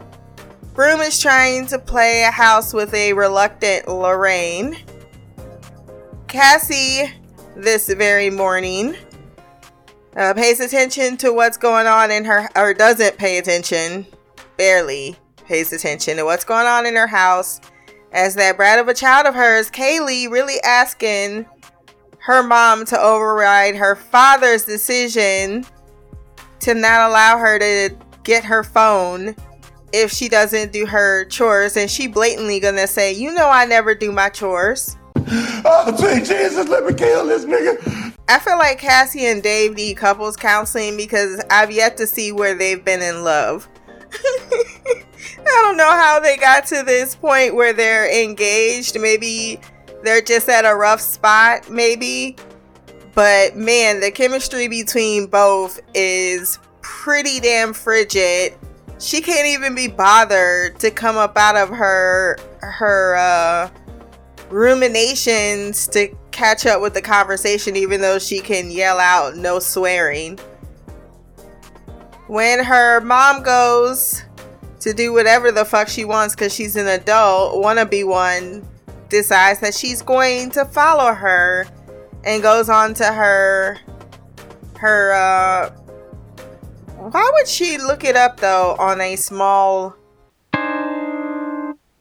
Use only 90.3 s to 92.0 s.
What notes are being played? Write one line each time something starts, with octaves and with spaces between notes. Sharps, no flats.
D4 D#4 C5 G#5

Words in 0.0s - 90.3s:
Broome is trying to play a house with a reluctant Lorraine. Cassie, this very morning, uh, pays attention to what's going on in her, or doesn't pay attention, barely pays attention to what's going on in her house. As that brat of a child of hers, Kayleigh, really asking her mom to override her father's decision to not allow her to get her phone if she doesn't do her chores. And she blatantly gonna say, You know, I never do my chores. Oh, sweet Jesus, let me kill this nigga. I feel like Cassie and Dave need couples counseling because I've yet to see where they've been in love. I don't know how they got to this point where they're engaged. Maybe they're just at a rough spot, maybe. But man, the chemistry between both is pretty damn frigid. She can't even be bothered to come up out of her her uh ruminations to catch up with the conversation, even though she can yell out no swearing. When her mom goes to do whatever the fuck she wants because she's an adult, wannabe one decides that she's going to follow her and goes on to her her uh why would she look it up though on a small